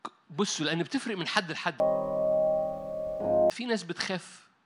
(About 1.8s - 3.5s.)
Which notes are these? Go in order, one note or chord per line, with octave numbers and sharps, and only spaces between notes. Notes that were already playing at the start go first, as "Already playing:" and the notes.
Already playing: D#3 G3 C4 D#4 C#5 D#5
G#2 F3 C4 D#4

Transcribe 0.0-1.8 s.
بصوا لأن بتفرق من حد لحد.